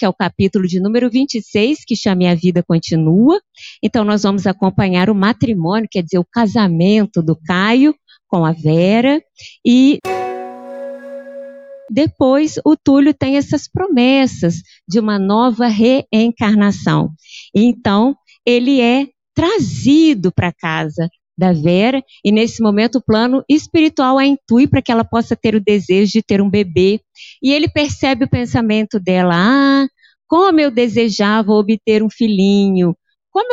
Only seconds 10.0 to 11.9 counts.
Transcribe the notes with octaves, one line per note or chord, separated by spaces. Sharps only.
B3 F#4 C#5